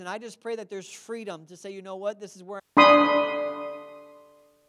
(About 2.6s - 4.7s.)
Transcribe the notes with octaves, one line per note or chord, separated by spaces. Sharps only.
D4 B5 C6 D#6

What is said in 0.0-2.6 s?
And I just pray that there's freedom to say, you know what, this is where